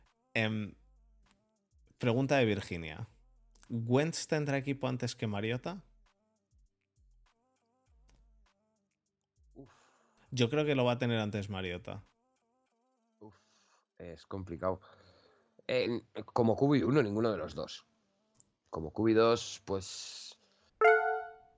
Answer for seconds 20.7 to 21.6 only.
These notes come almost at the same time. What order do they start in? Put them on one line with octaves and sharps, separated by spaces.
A4 F5 F#5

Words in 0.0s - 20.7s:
Em, Pregunta de Virginia. ¿Wentz tendrá equipo antes que Mariota? Yo creo que lo va a tener antes Mariota. Uf, es complicado. como QB1, ninguno de los dos. Como QB2, pues.